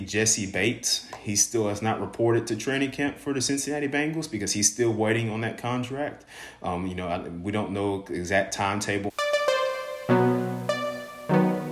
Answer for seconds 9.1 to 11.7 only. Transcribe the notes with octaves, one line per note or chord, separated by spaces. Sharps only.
D5
D5
C5
B2 F#3 B3
D5
D#3 F#3 B3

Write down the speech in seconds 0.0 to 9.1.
Jessie Bates, he still has not reported to training camp for the Cincinnati Bengals because he's still waiting on that contract. Um, you know, we don't know exact timetable